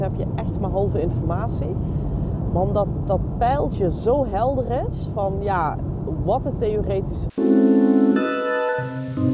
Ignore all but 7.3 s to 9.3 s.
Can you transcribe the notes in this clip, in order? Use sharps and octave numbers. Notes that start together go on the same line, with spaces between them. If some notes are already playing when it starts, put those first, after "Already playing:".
G#3 C4 C#4 E4 F#4 A4
B4 D#5 A5 E6 F#6 A6
C3
G2 B2 C4 D#4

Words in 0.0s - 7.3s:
heb je echt maar halve informatie. Maar omdat dat pijltje zo helder is van ja, wat het theoretische